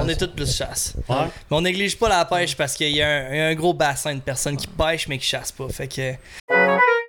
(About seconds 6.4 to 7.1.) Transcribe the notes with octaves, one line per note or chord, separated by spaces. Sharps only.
C#3 F#3 B4
C#5
B4
A#4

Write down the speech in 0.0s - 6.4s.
on est tous plus chasse Ouais. mais on néglige pas la pêche parce qu'il y, a un- il y a un gros bassin de personnes qui pêchent mais qui chassent pas fait que